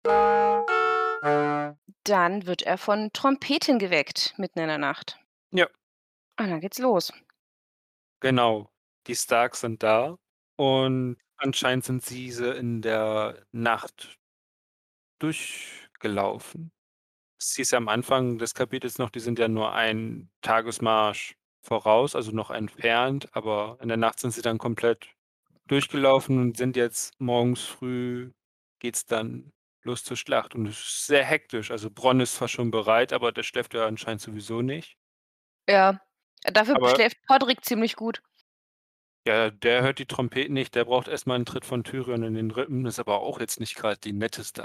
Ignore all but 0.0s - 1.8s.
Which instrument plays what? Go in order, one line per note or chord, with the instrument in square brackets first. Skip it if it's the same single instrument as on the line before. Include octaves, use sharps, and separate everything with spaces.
[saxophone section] G#3 [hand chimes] A#4 G#5
[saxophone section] F#4 A4 [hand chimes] F6
[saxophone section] D3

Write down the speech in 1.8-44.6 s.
dann wird er von Trompeten geweckt mitten in der Nacht. Ja. Und dann geht's los. Genau. Die Starks sind da und anscheinend sind diese in der Nacht durchgelaufen. Es hieß ja am Anfang des Kapitels noch, die sind ja nur einen Tagesmarsch voraus, also, noch entfernt, aber in der Nacht sind sie dann komplett durchgelaufen und sind jetzt morgens früh geht's dann los zur Schlacht und es ist sehr hektisch. Also, Bronn ist zwar schon bereit, aber der schläft ja anscheinend sowieso nicht. Ja, dafür Aber schläft Podrick ziemlich gut. Ja, der hört die Trompeten nicht, der braucht erst mal 'n Tritt von Tyrion in den Rippen. Ist aber auch jetzt nicht grad die netteste